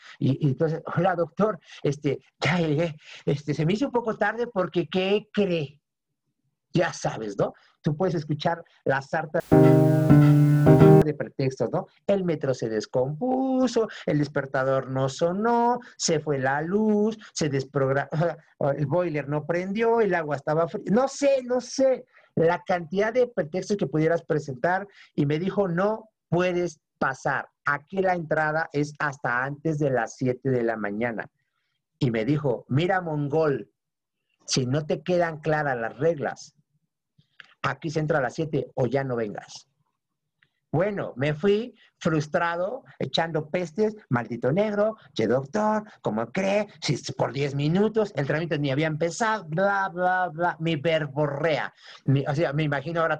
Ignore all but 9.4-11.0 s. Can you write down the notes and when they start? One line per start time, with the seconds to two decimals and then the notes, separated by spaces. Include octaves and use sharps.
9.52 C3 D#3
10.10 D3
10.66 C3 D#3
10.80 D#3 G3